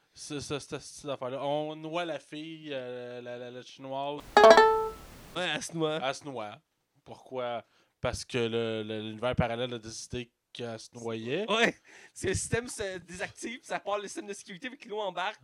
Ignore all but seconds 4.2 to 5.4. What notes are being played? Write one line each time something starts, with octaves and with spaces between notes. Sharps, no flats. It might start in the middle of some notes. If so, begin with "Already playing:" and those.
G#4
A3
E4
A4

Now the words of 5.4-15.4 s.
Ouais, elle se noie. Elle se noie. Pourquoi? Parce que le- le- l'univers parallèle a décidé qu'elle se noyait. Ouais. Parce que le système se désactive, ça part le système de sécurité, avec l'eau embarque.